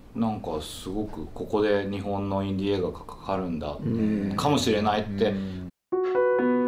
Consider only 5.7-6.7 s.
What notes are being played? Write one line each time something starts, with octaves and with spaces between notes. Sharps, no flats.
F#4
B4
B3